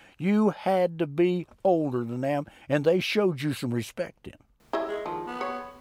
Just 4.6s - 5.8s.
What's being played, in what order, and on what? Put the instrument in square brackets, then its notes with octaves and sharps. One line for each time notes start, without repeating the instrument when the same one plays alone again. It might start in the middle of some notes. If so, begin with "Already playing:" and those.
[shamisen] E4 D#5 E5
[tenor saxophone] G#3
[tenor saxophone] D#3 [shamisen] F3
[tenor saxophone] B3
[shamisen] C#5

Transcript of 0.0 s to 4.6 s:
You had to be older than them, and they showed you some respect in.